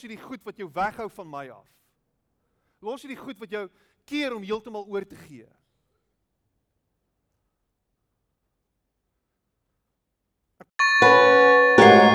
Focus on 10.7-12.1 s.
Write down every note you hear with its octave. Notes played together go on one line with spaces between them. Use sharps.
C#6 A6
C#4 B4 F#5
G#2 A3 F#4 G4 A#4 C#5 F#6 C7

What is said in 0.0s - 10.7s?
hierdie goed wat jou weghou van my af. Los hierdie goed wat jou keer om heeltemal oor te gee. Ek